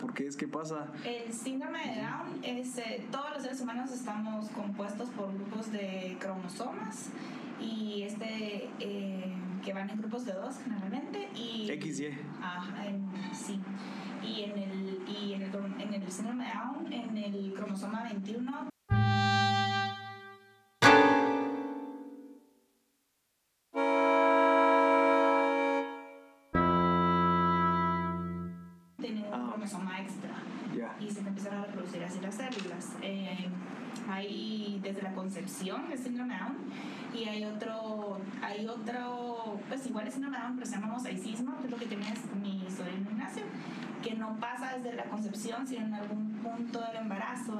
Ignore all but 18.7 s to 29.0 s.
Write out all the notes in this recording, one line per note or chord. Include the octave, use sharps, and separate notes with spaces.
A2 G#3 G4
A#3 B3 C#4 D4 G4 A4
C#4 E4 A#4
F2 E4